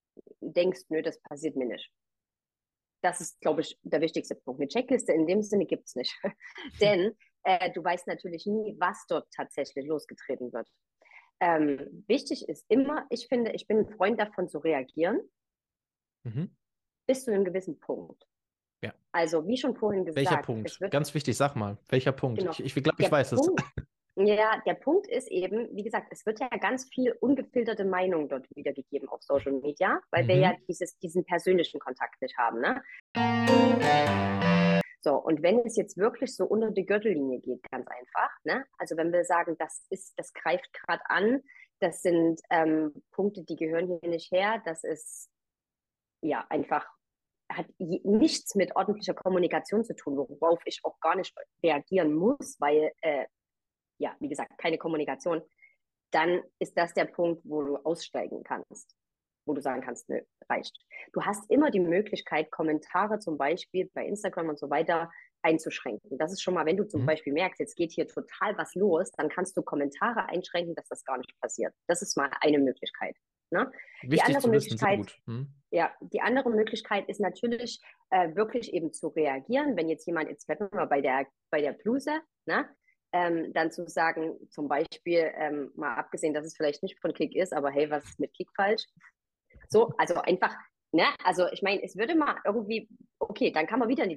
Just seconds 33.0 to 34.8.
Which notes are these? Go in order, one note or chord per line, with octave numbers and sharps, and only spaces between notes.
A2 A#3 F#5 A5
G2 C4 A#4 B4 A#5
D3 D#3 A4 D5 F#5
G2 G4 F5 B5
F3 B4 D5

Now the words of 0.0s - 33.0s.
denkst, nö, das passiert mir nicht. Das ist, glaube ich, der wichtigste Punkt. Eine Checkliste in dem Sinne gibt es nicht. Denn äh, du weißt natürlich nie, was dort tatsächlich losgetreten wird. Ähm, wichtig ist immer, ich finde, ich bin ein Freund davon zu reagieren, mhm. bis zu einem gewissen Punkt. Ja. Also, wie schon vorhin gesagt. Welcher Punkt? Ganz wichtig, sag mal. Welcher Punkt? Genau. Ich, ich glaube, ich weiß Punkt, es. Ja, der Punkt ist eben, wie gesagt, es wird ja ganz viel ungefilterte Meinung dort wiedergegeben auf Social Media, weil mhm. wir ja dieses, diesen persönlichen Kontakt nicht haben, ne?